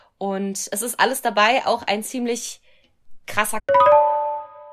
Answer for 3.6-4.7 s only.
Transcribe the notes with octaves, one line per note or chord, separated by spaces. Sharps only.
C#5
B5
D#6
D5
A5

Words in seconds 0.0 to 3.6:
Und es ist alles dabei, auch ein ziemlich krasser